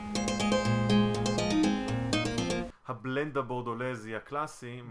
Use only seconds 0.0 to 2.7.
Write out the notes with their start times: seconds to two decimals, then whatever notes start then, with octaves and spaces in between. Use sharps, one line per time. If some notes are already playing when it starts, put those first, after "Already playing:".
Already playing: G#3
0.15 A#2 C5
0.28 C5
0.40 G#3 D#5
0.52 C5
0.65 A#2
0.90 G#3
1.14 A#2
1.26 C5
1.38 F3 D#5
1.50 D#4
1.63 G#3 C4
1.88 A#2
2.13 A#2 D#4
2.25 A#3
2.38 F3 C4
2.50 A#3